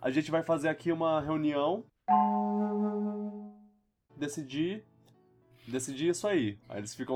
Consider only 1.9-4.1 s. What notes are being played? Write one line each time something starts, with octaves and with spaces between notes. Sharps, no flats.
G#3 F#5 A5 C6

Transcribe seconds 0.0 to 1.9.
A gente vai fazer aqui uma reunião,